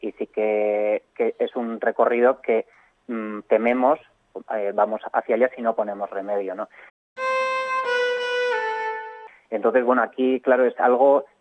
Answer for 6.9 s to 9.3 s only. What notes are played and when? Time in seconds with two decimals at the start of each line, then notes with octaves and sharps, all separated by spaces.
7.19 C5
7.86 B4
8.19 B4
8.52 A4